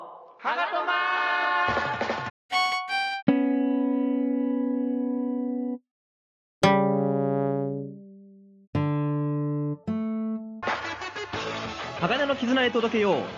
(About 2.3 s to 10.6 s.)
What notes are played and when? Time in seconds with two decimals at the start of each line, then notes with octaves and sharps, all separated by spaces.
2.50 F#5 C#6
2.88 G5
3.28 B3 C#4
6.63 C#3 G3
8.75 D3
9.87 A3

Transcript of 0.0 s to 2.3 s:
ハガトマ